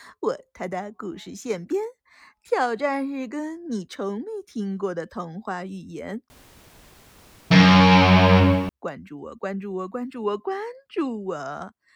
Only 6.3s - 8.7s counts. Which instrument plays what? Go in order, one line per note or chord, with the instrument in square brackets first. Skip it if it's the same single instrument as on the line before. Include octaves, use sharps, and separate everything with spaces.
[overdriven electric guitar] F#2